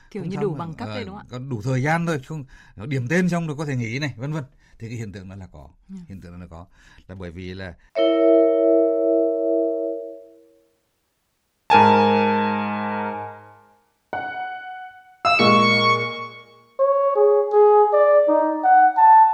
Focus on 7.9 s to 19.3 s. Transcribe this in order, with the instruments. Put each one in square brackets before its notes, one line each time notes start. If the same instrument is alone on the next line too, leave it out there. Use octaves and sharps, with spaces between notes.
[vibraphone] E4 A#4 C#5 E5
[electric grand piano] G#2 A#4 G#5 A5
[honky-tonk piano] F#5
[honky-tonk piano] F5 D#6 [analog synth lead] E6
[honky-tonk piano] A#2 G#3 A#3 [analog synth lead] C#6
[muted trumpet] C#5
G#4
G#4
D5
D#4
F#5
A5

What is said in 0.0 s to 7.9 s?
kiểu như đủ bằng cấp đấy đúng không ạ? có đủ thời gian thôi không điểm tên xong rồi có thể nghỉ này vân vân. Thì cái hiện tượng đó là có ừ. hiện tượng đó là có. Là bởi vì là